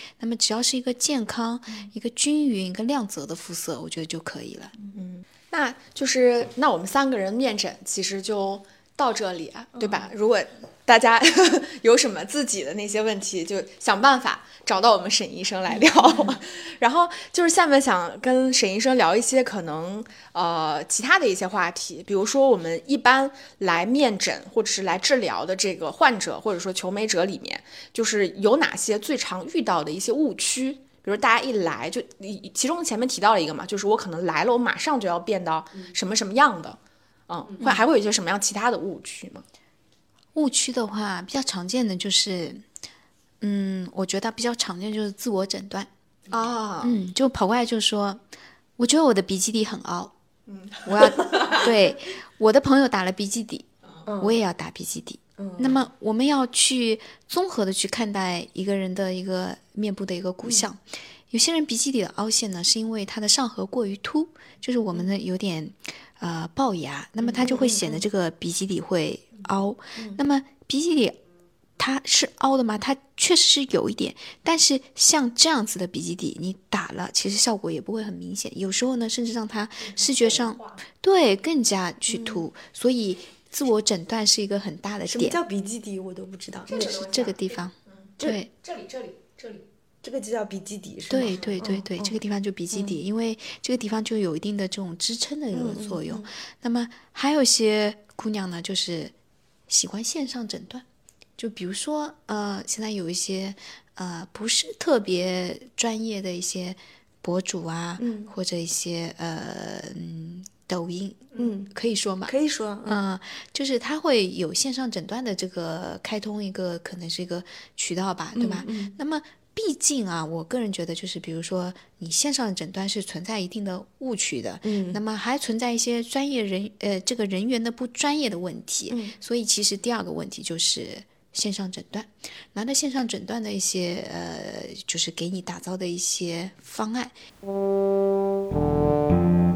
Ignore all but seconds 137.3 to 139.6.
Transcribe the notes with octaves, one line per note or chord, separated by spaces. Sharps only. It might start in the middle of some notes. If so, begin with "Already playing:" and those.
G3
E1 D3
F2 F3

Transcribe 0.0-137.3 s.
那么只要是一个健康、嗯一个均匀、一个亮泽的肤色，我觉得就可以了。嗯那就是那我们三个人面诊其实就到这里啊，对吧？如果大家有什么自己的那些问题，就想办法找到我们沈医生来聊。然后就是下面想跟沈医生聊一些可能呃其他的一些话题，比如说我们一般来面诊或者是来治疗的这个患者或者说求美者里面，就是有哪些最常遇到的一些误区。比如大家一来就，你其中前面提到了一个嘛，就是我可能来了，我马上就要变到什么什么样的，嗯，会还会有一些什么样其他的误区吗？误区的话，比较常见的就是，嗯，我觉得比较常见就是自我诊断，啊，嗯，就跑过来就说，我觉得我的鼻基底很凹，嗯，我要对我的朋友打了鼻基底，我也要打鼻基底。那么我们要去综合的去看待一个人的一个面部的一个骨相。有些人鼻基底的凹陷呢，是因为他的上颌过于凸，就是我们的有点呃龅牙，那么它就会显得这个鼻基底会凹。那么鼻基底它是凹的吗？它确实是有一点，但是像这样子的鼻基底，你打了其实效果也不会很明显，有时候呢，甚至让它视觉上对更加去凸，所以自我诊断是一个很大的点。什么叫鼻基底？我都不知道。这是这个地方，对这里这里这里，这个就叫鼻基底是吗？对对对对，嗯这个地方就鼻基底，因为这个地方就有一定的这种支撑的一个作用。那么还有一些姑娘呢，就是喜欢线上诊断，就比如说呃，现在有一些呃不是特别专业的一些博主啊，嗯或者一些呃嗯抖音，嗯，可以说吗？可以说，嗯嗯，就是它会有线上诊断的这个开通一个可能是一个渠道吧，对吧？嗯那么毕竟啊，我个人觉得就是，比如说你线上诊断是存在一定的误区的，嗯那么还存在一些专业人呃这个人员的不专业的问题，嗯所以其实第二个问题就是。线上诊断，拿着线上诊断的一些呃，就是给你打造的一些方案，